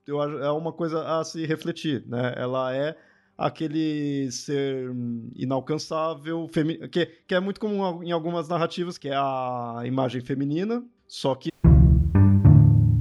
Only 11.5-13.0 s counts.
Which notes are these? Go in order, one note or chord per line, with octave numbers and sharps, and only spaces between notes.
E1 C#2 E3
G2
E2 A2 D3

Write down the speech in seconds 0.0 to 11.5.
Eu, é uma coisa a se refletir, né? Ela é aquele ser inalcançável, que, que é muito comum em algumas narrativas, que é a imagem feminina, só que